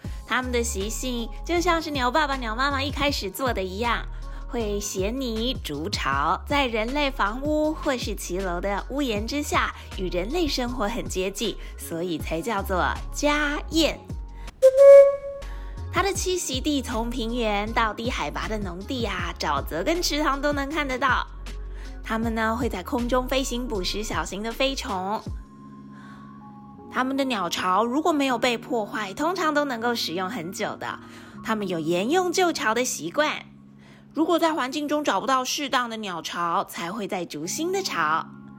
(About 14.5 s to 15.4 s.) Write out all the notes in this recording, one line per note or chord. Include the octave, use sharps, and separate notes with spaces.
C5
C#5